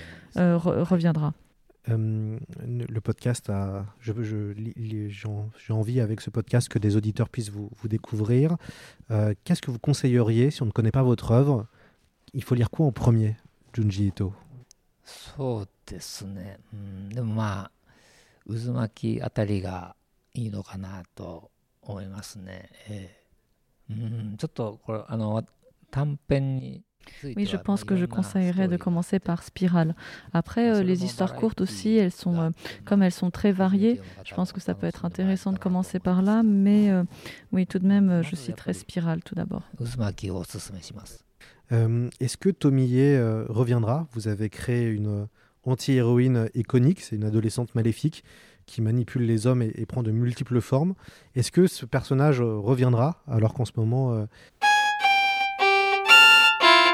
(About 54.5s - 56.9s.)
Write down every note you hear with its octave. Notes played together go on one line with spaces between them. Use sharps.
G#5
G5
G4
A5 F6
E4 F4